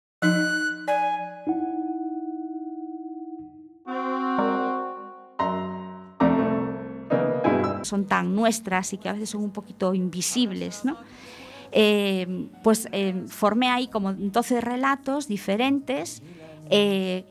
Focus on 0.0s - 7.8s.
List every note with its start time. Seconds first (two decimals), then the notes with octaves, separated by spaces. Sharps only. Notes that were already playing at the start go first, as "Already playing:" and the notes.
0.22 F3 D#4 F#6
0.88 D5 G#5
1.47 D#4 E4 F#5
3.88 C4 F#4
4.38 G#3 A#4 D5
5.39 F#2 A#5 C6
6.20 F2 C3 A3 D4 A#5 D6
6.39 C2 A3
7.10 C#3 E3 A#3 B3 D4 D#4
7.44 G2 B2 G#3 E4 G#5
7.64 E6